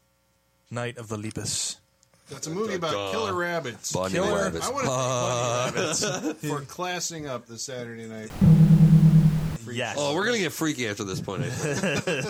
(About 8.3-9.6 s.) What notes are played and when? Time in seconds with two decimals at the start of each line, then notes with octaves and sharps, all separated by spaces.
8.41 D#3 E3 G3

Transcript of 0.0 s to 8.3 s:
Night of the Lepus. That's a movie about Dun. killer rabbits. Bunny killer, rabbits. I want to Uh. thank Bunny Rabbits for classing up the Saturday night.